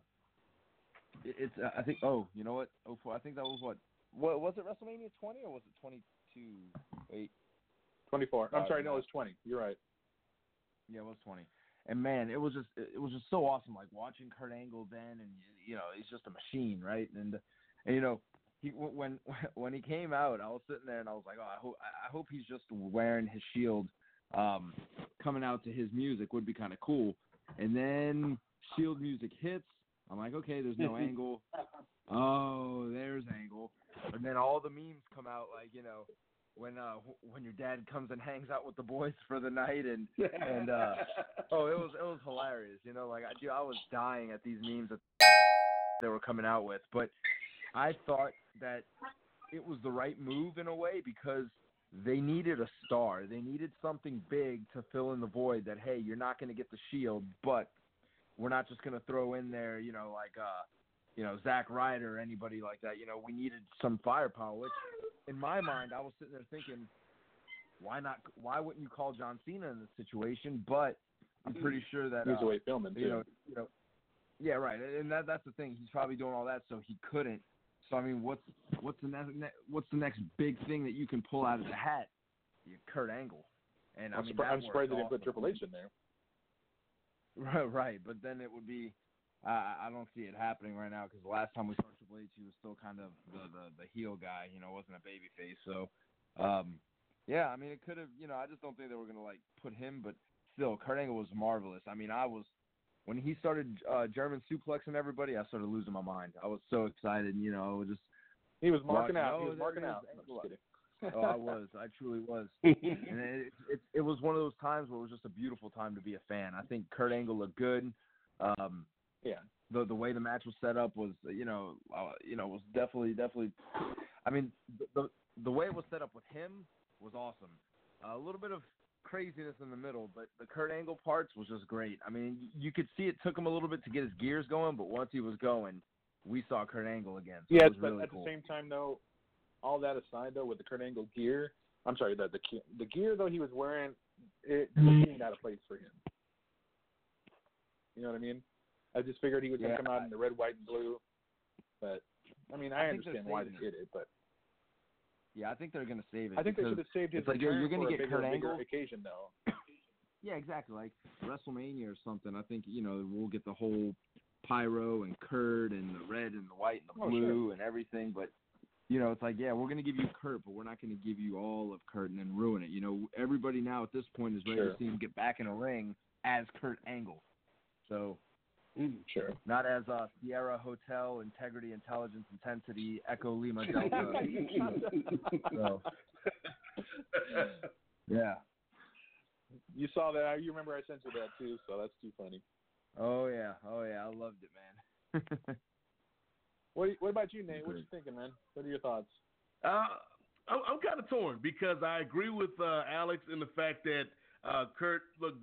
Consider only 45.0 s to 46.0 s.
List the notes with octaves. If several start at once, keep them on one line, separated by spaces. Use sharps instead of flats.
D#5 F#5 G#5 G6